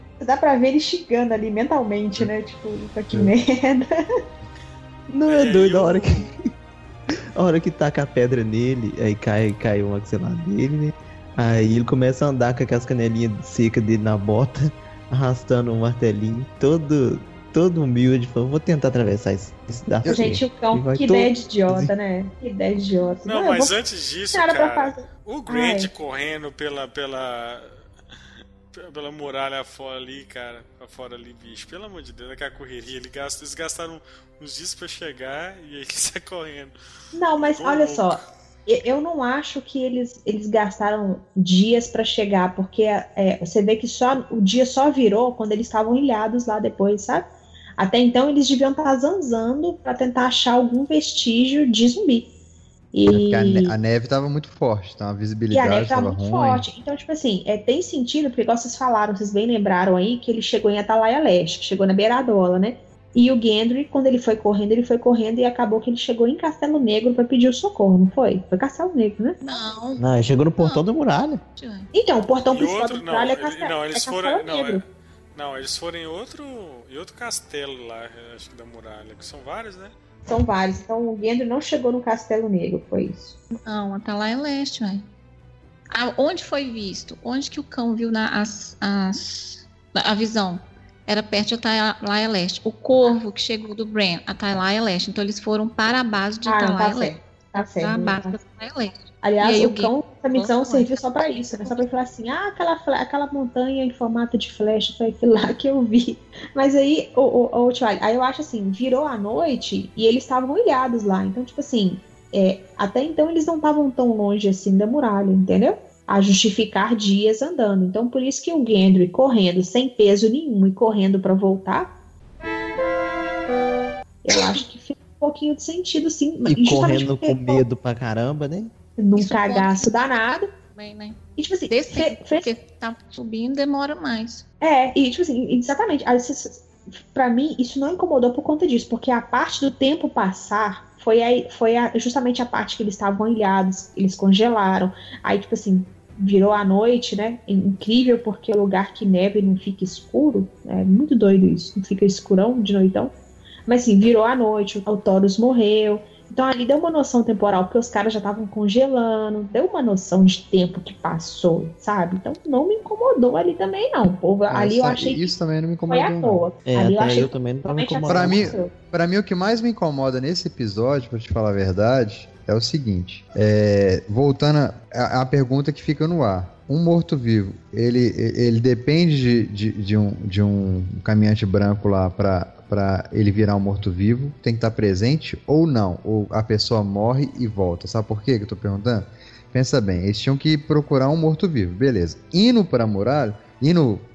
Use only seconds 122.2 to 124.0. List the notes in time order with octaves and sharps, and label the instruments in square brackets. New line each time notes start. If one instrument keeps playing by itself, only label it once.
[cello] E4 A4
[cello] E4 F5 [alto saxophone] C5
[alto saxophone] B3 [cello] D5 G5